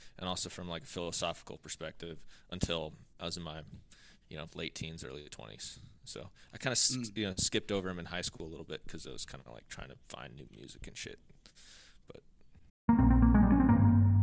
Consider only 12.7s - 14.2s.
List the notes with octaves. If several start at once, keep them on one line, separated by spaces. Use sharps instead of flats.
A#3
A#1 A#2 C4
C4
A#3
G#3
G3
C#4
C4
G#1 G2 A#3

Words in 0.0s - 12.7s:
and also from like a philosophical perspective until I was in my you know late teens early 20s so I kind of you know skipped over him in high school a little bit because I was kind of like trying to find new music and shit but